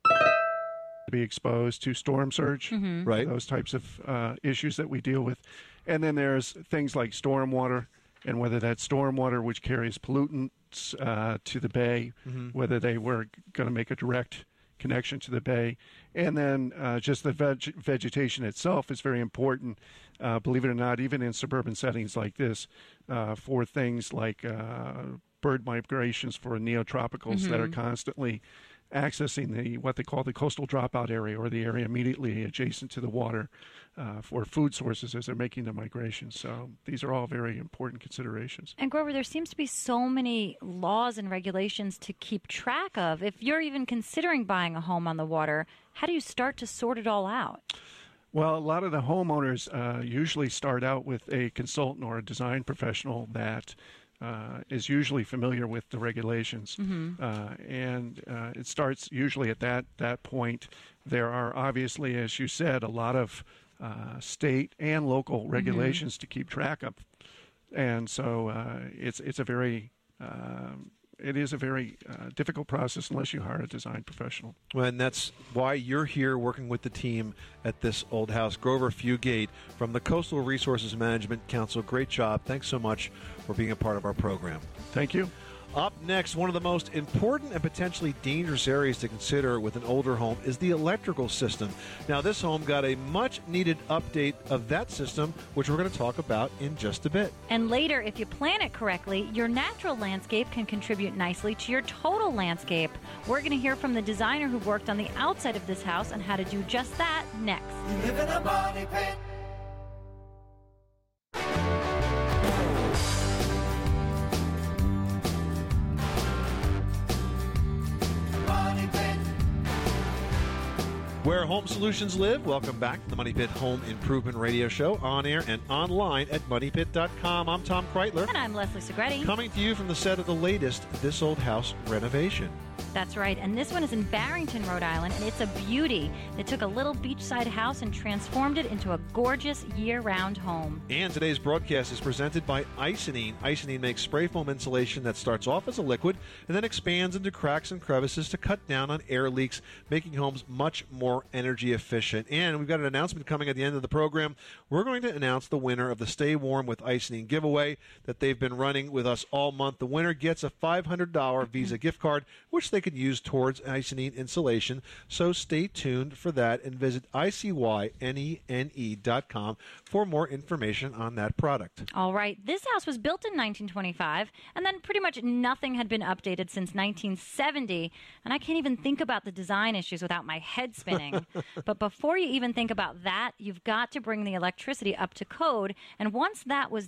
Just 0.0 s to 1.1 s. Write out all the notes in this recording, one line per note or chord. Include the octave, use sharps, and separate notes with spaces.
E6
E5
G6
D#5
E5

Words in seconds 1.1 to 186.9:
to be exposed to storm surge, Mhm. Right. Those types of uh, issues that we deal with, and then there's things like stormwater, and whether that stormwater, which carries pollutants uh, to the bay, Mhm. whether they were going to make a direct connection to the bay, and then uh, just the veg- vegetation itself is very important. Uh, believe it or not, even in suburban settings like this, uh, for things like uh, bird migrations for neotropicals that are Mhm. constantly accessing the what they call the coastal dropout area or the area immediately adjacent to the water uh, for food sources as they're making the migration. So these are all very important considerations. And Grover, there seems to be so many laws and regulations to keep track of. If you're even considering buying a home on the water, how do you start to sort it all out? Well, a lot of the homeowners uh, usually start out with a consultant or a design professional that uh, is usually familiar with the regulations, Mhm. uh, and uh, it starts usually at that that point. There are obviously, as you said, a lot of uh, state and local regulations to keep track of, and so uh, it's it's a very um, it is a very uh, difficult process unless you hire a design professional. Well, and that's why you're here working with the team at this old house. Grover Fugate from the Coastal Resources Management Council. Great job. Thanks so much for being a part of our program. Thank you. Up next, one of the most important and potentially dangerous areas to consider with an older home is the electrical system. Now, this home got a much needed update of that system, which we're going to talk about in just a bit. And later, if you plan it correctly, your natural landscape can contribute nicely to your total landscape. We're going to hear from the designer who worked on the outside of this house and how to do just that next. Where home solutions live, welcome back to the Money Pit Home Improvement Radio Show on air and online at moneypit.com. I'm Tom Kraeutler. And I'm Leslie Segrete. Coming to you from the set of the latest This Old House renovation. That's right, and this one is in Barrington, Rhode Island, and it's a beauty. They took a little beachside house and transformed it into a gorgeous year round home. And today's broadcast is presented by Icynene. Icynene makes spray foam insulation that starts off as a liquid and then expands into cracks and crevices to cut down on air leaks, making homes much more energy efficient. And we've got an announcement coming at the end of the program. We're going to announce the winner of the Stay Warm with Icynene giveaway that they've been running with us all month. The winner gets a $500 Visa gift card, which they could use towards Icynene insulation. So stay tuned for that and visit icynene.com for more information on that product. All right, this house was built in 1925, and then pretty much nothing had been updated since 1970. And I can't even think about the design issues without my head spinning. but before you even think about that, you've got to bring the electricity up to code. And once that was